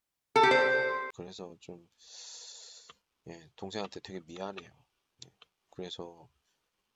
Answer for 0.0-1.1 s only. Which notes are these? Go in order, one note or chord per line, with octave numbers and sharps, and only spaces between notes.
A4
G4
C5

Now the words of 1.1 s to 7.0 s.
그래서 좀 예, 동생한테 되게 미안해요. 예, 그래서